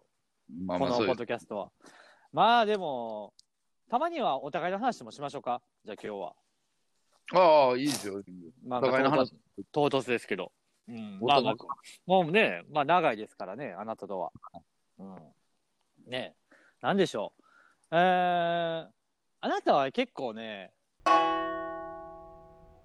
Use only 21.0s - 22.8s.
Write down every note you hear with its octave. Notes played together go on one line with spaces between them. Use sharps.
E3 F#4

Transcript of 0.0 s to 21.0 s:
このポッまあまあそうです。ドキャストは。まあでも、たまにはお互いの話もしましょうか？じゃあ今日は。ああ、いいですよ。まあ、お互いの話。唐突ですけど。うん。おまあもうね、まあ長いですからね、あなたとは。うん。ねなんでしょう？えー、あなたは結構ね、